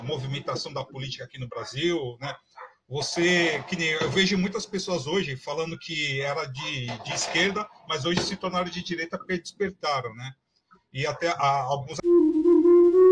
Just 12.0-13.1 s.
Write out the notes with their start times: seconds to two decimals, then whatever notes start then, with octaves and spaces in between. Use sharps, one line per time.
12.03 F4
12.18 D#4
12.32 D#4
12.43 F4
12.52 D#4
12.62 F4
12.83 F4
12.91 F#4